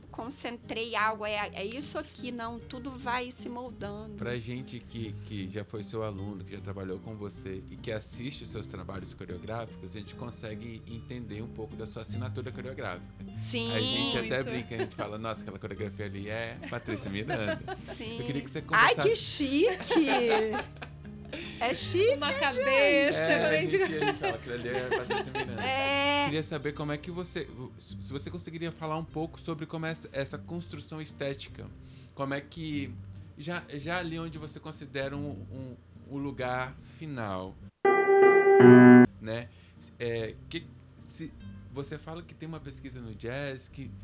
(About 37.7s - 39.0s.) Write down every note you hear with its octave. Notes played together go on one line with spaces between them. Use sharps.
G4
G4
B2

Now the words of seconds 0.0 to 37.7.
concentrei algo é, é isso aqui não tudo vai se moldando. Pra gente que, que já foi seu aluno que já trabalhou com você e que assiste os seus trabalhos coreográficos a gente consegue entender um pouco da sua assinatura coreográfica. Sim a gente muito. até brinca a gente fala nossa aquela coreografia ali é Patrícia Miranda. Sim. Eu queria que você conversasse ai que chique É chique, Uma hein, cabeça. É, gente- a gente fala ali é. É. Queria saber como é que você. Se você conseguiria falar um pouco sobre como é essa, essa construção estética. Como é que. Já, já ali onde você considera um, um, um lugar final,